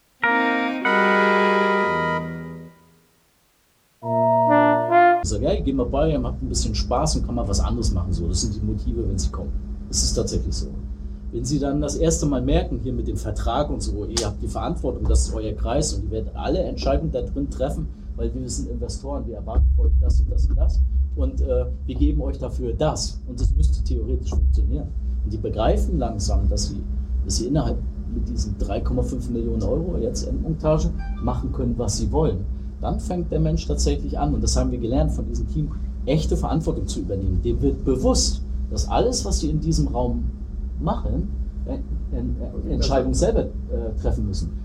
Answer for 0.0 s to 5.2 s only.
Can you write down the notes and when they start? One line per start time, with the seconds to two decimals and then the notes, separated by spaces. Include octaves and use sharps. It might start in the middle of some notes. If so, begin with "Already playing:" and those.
0.24 A#3 C4 D#4 A#4
0.85 G3 F#4 G#4 A#4 D#5 F#5 B5
1.88 E2
4.03 A#2 E5 A#5
4.49 D4
4.90 F4